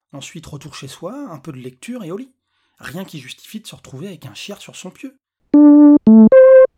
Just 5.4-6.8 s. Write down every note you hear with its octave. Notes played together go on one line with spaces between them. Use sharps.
D4
A3
C5